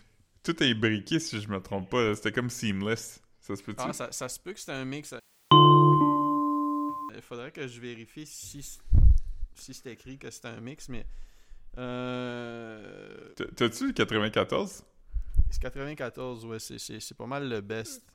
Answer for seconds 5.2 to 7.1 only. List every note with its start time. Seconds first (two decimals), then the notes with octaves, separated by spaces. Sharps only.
5.51 D3 D#4 F4 C6
6.01 D4